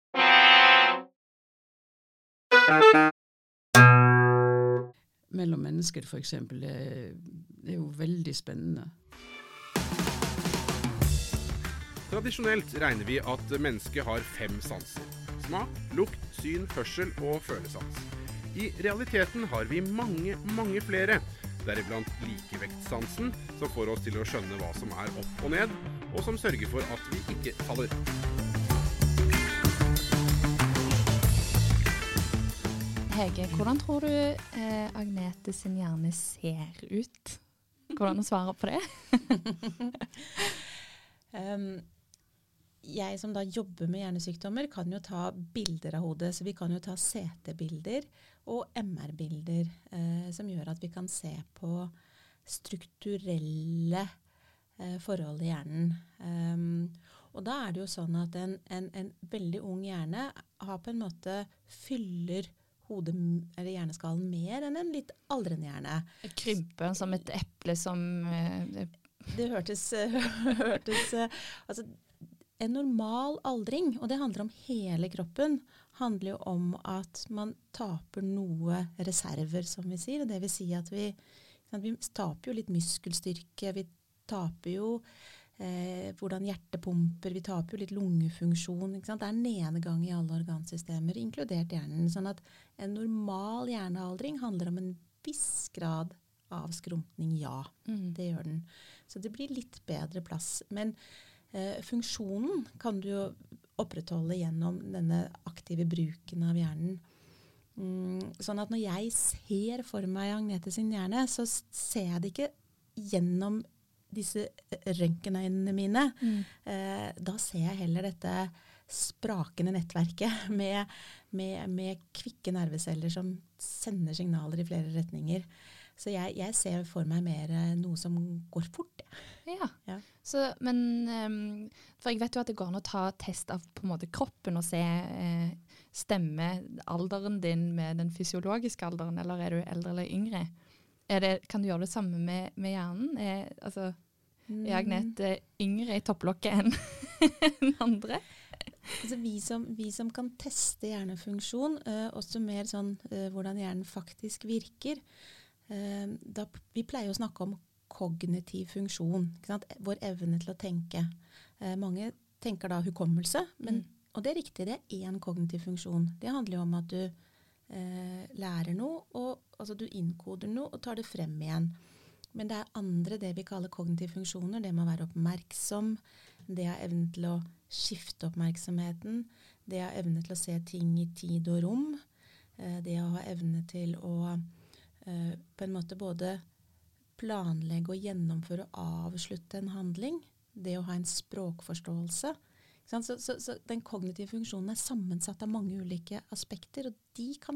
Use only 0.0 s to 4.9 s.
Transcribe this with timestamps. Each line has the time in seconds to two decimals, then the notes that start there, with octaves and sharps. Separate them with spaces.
0.15 F3 F#3 B3 C4
2.52 B4
2.68 D#3
2.80 A4
2.93 D#3
3.75 B2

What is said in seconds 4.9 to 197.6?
mellom mennesker, f.eks., det, det er jo veldig spennende. Tradisjonelt regner vi at mennesket har fem sanser. Smak, lukt, syn, hørsel og følesans. I realiteten har vi mange, mange flere. Deriblant likevektsansen, som får oss til å skjønne hva som er opp og ned, og som sørger for at vi ikke faller. Hege, hvordan tror du eh, Agnete sin hjerne ser ut? Hvordan å svare på det? um, jeg som da jobber med hjernesykdommer, kan jo ta bilder av hodet. Så vi kan jo ta CT-bilder og MR-bilder, eh, som gjør at vi kan se på strukturelle eh, forhold i hjernen. Um, og da er det jo sånn at en, en, en, veldig ung hjerne har på en måte fyller hodet eller hjerneskallen mer enn en litt aldrende hjerne. Krybbe som et eple som eh, Det hørtes, hørtes altså, en normal aldring, og det handler om hele kroppen, handler jo om at man taper noe reserver, som vi sier. Det vil si at vi, vi taper jo litt muskelstyrke. Vi taper jo eh, hvordan hjertet pumper. Vi taper jo litt lungefunksjon. Det er nedgang i alle organsystemer, inkludert hjernen. Sånn at en normal hjernealdring handler om en viss grad av skrumpning, ja. Mm. Det gjør den. Så det blir litt bedre plass. Men funksjonen kan du jo opprettholde gjennom denne aktive bruken av hjernen. Mm, sånn at når jeg ser for meg Agnete sin hjerne, så ser jeg det ikke gjennom disse røntgenøynene mine. Mm. Eh, da ser jeg heller dette sprakende nettverket med, med, med, kvikke nerveceller som sender signaler i flere retninger. Så jeg, jeg, ser for meg mer eh, noe som går fort. Ja. ja. Så, men um, For jeg vet jo at det går an å ta test av på en måte kroppen og se eh, stemme alderen din med den fysiologiske alderen, eller er du eldre eller yngre? Det, kan du gjøre det samme med, med hjernen? Er, altså, er Agnete yngre i topplokket enn en andre? Altså vi, som, vi, som, kan teste hjernefunksjon, uh, også mer sånn uh, hvordan hjernen faktisk virker, da, vi pleier å snakke om kognitiv funksjon. Vår evne til å tenke. Eh, mange tenker da hukommelse, men, mm. og det er riktig, det er én kognitiv funksjon. Det handler jo om at du eh, lærer noe, og altså du innkoder noe og tar det frem igjen. Men det er andre, det vi kaller kognitive funksjoner. Det med å være oppmerksom. Det er evnen til å skifte oppmerksomheten. Det er evne til å se ting i tid og rom. Eh, det å ha evne til å Eh, på en måte både planlegge og gjennomføre og avslutte en handling. Det å ha en språkforståelse. Så, så, så, den kognitive funksjonen er sammensatt av mange ulike aspekter, og de kan